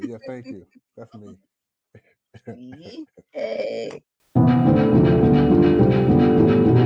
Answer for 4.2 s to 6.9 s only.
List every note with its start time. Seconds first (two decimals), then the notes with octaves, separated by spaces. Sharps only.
4.35 C3 E3 B3
4.64 D3 A3 C4 E4
4.92 D2 C3 F3
5.22 D3 G3 B3
5.50 D3 G3 D4 F4
5.79 C3 G3 C4 G4
6.07 D3 G3 B3 F4
6.35 A2 E3 B3 E4 G4
6.64 B2 B3 E4 G4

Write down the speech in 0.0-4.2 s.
it. Yeah, thank you. That's me. hey.